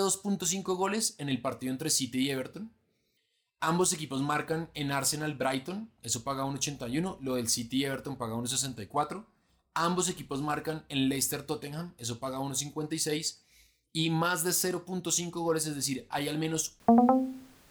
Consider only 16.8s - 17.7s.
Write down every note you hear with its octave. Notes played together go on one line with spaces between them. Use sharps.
A#3
B3
C4